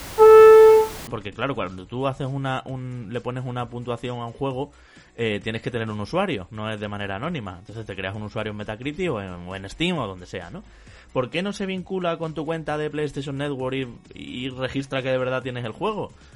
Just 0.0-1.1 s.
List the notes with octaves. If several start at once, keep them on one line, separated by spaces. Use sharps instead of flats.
A4